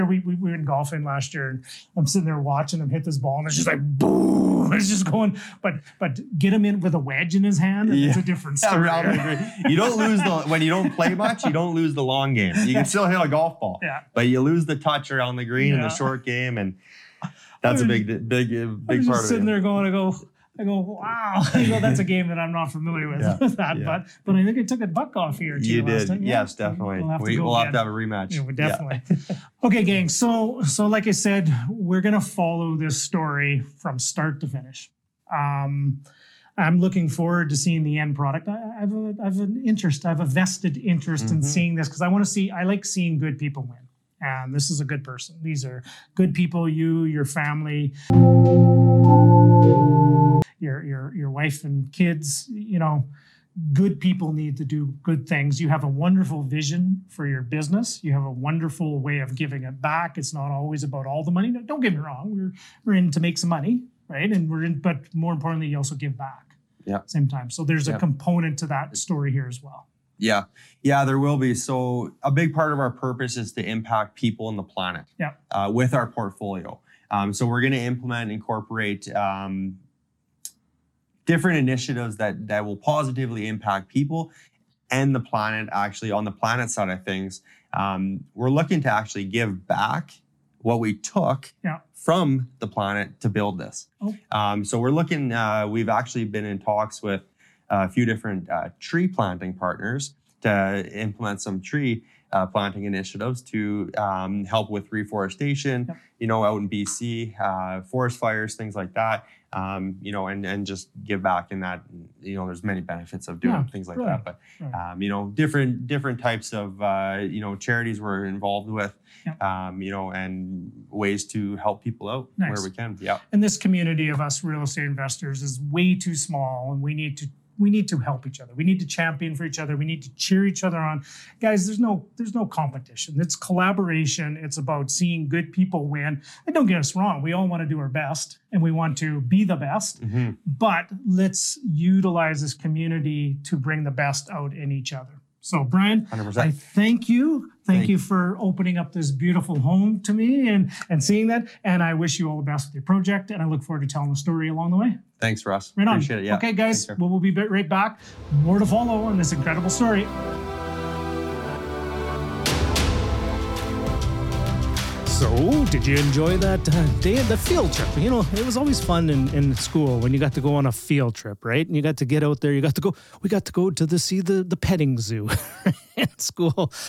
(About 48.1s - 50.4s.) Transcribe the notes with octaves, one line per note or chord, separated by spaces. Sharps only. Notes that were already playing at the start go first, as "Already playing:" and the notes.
Already playing: A#2 F3 C4
A#2 F3
D4
C3 D#3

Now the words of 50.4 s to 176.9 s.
your your your wife and kids. You know, good people need to do good things. You have a wonderful vision for your business. You have a wonderful way of giving it back. It's not always about all the money. No, don't get me wrong. We're we're in to make some money, right? And we're in, but more importantly, you also give back. Yeah. Same time. So there's a component to that story here as well. Yeah, yeah, there will be. So a big part of our purpose is to impact people and the planet. Yeah. Uh, with our portfolio. Um, so we're going to implement, incorporate um, different initiatives that that will positively impact people and the planet. Actually, on the planet side of things, um, we're looking to actually give back what we took Yeah. from the planet to build this. Oh. Um, so we're looking. Uh, we've actually been in talks with a few different uh, tree planting partners to implement some tree uh, planting initiatives to um, help with reforestation. Yep. You know, out in BC, uh, forest fires, things like that. Um, you know, and and just give back in that. You know, there's many benefits of doing Yeah, things like brilliant. that. But Right. um, you know, different different types of uh, you know charities we're involved with. Yep. Um, you know, and ways to help people out Nice. where we can. Yeah. And this community of us real estate investors is way too small, and we need to we need to help each other. We need to champion for each other. We need to cheer each other on. Guys, there's no there's no competition. It's collaboration. It's about seeing good people win. And don't get us wrong, we all want to do our best and we want to be the best, Mhm. but let's utilize this community to bring the best out in each other. So, Brian, 100%. I thank you. Thank, Thank you for opening up this beautiful home to me and and seeing that. And I wish you all the best with your project. And I look forward to telling the story along the way. Thanks, Russ. Right on. Appreciate it. Yeah. Okay, guys, care. well, we'll be right back. More to follow on this incredible story. So, did you enjoy that uh, day of the field trip? You know, it was always fun in, in school when you got to go on a field trip, right? And you got to get out there. You got to go. We got to go to the see the the petting zoo in school.